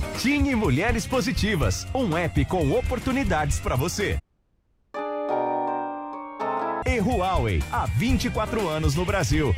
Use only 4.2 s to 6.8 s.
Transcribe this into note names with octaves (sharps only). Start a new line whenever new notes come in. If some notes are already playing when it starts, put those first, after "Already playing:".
D4 G#4 D5
B2 A#4 G5 A#5
C5
C#5
C3 G#3 A4 A#5
E4 E5 F5